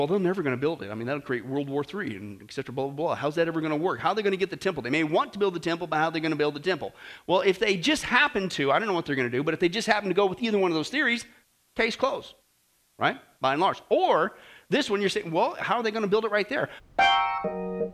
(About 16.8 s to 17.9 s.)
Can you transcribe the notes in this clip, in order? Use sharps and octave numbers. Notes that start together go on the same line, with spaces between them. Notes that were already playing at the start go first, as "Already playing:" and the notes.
F5 G5 A#5 C#6 E6
F#3 A#4 D#5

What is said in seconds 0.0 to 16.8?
well, they're never going to build it. I mean, that'll create World War III and et cetera, blah, blah, blah. How's that ever going to work? How are they going to get the temple? They may want to build the temple, but how are they going to build the temple? Well, if they just happen to, I don't know what they're going to do, but if they just happen to go with either one of those theories, case closed, right? By and large. Or, this one, you're saying, well, how are they going to build it right there?